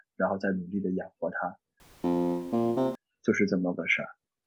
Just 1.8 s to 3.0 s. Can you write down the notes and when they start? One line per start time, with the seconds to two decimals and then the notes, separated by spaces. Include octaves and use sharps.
2.04 F2
2.52 A#2
2.77 C3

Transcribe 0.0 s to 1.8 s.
然后再努力的养活他，